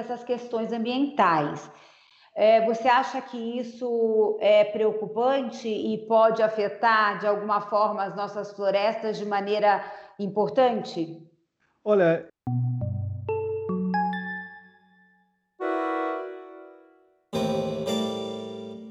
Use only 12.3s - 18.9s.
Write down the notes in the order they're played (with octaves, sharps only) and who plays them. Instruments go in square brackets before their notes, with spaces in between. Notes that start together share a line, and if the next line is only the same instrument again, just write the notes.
[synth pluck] B2
G2
A4
F#3
G#5
A6
[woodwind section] E4 F#4 A#4 B4 D5 E5
[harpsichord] A1 D#2 C3 C4 A#4 B4
A2 G3 A#4 D5 F5 A5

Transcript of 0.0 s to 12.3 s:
essas questões ambientais. É, você acha que isso é preocupante e pode afetar de alguma forma as nossas florestas de maneira importante? Olha,